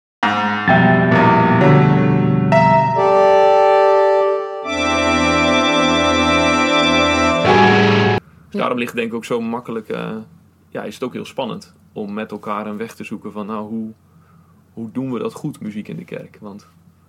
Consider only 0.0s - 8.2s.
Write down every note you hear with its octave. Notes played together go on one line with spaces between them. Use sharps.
G#2
F2 B2 G3 E5 G5 A6
A#1 E2 A#2
D3 F#3 A3
E5 A#5
G4 A4 D5
E2 C4 D4 E5 D6
A2 G3 A3 F#4 G#4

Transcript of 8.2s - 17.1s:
Ja. daarom ligt het denk ik ook zo makkelijk, ja, is het ook heel spannend om met elkaar een weg te zoeken van nou, hoe, hoe doen we dat goed, muziek in de kerk? Want